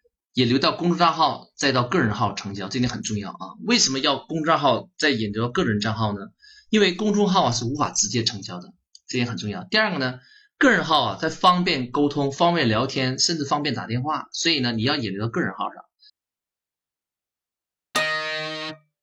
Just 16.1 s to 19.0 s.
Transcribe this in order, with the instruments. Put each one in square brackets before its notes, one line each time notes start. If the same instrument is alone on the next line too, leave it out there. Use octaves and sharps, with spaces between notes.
[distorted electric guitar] D#3 [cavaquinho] D#5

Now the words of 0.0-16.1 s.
引流到公众账号再到个人号成交，这点很重要啊。为什么要公众账号再引流到个人账号呢？因为公众号啊是无法直接成交的，这点很重要。第二个呢，个人号啊在方便沟通、方便聊天，甚至方便打电话，所以呢你要引流到个人号上。